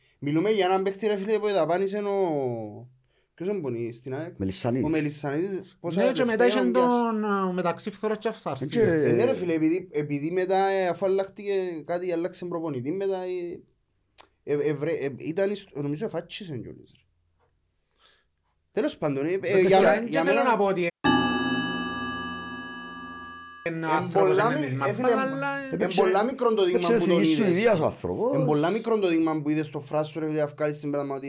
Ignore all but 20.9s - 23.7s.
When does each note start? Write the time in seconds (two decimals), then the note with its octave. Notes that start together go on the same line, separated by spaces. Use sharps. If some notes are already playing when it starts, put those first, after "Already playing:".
21.04 B1 F2 D4 D#4 D6 G#6 F#7